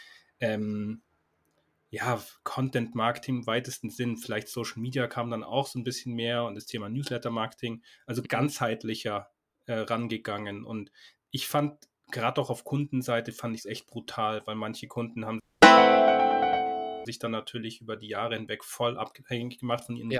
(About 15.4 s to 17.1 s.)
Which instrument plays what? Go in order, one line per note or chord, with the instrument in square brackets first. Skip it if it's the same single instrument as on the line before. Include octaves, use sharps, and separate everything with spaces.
[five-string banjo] A3 C4 E4 B4 [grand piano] G5
[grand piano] F#5
E5
F#5
G5
G5
F#5
F#5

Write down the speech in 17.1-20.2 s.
sich dann natürlich über die Jahre hinweg voll abhängig gemacht von ihren Ja.